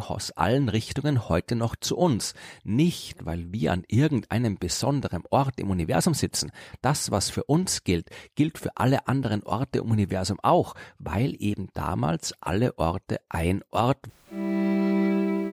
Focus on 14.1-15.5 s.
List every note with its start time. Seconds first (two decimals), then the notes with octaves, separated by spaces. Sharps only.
14.30 G3 E4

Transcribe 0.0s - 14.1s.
aus allen Richtungen heute noch zu uns. Nicht, weil wir an irgendeinem besonderen Ort im Universum sitzen. Das, was für uns gilt, gilt für alle anderen Orte im Universum auch, weil eben damals alle Orte ein Ort